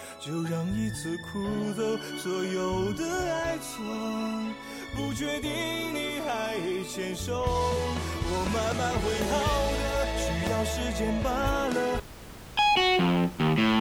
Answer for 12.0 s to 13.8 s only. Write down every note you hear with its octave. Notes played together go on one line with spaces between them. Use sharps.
G#5
F#4
F2
D#2
A2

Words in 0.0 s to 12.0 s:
就让一次哭走所有的爱错，不确定你还牵手，我慢慢会好的，需要时间罢了，